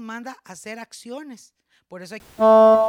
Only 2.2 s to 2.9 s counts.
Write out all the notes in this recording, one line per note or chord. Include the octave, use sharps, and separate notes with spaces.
A3